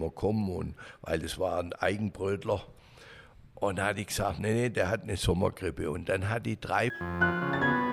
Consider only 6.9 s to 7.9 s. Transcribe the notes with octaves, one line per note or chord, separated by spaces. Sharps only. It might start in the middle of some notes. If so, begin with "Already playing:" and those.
Already playing: G#6
F2
F3 F#6
C#3
A6
B3 G#6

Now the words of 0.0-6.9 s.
mehr komme. Und, weil das war ein Eigenbrötler. Und da hatte ich gesagt, nee, nee, der hat eine Sommergrippe. Und dann hat die drei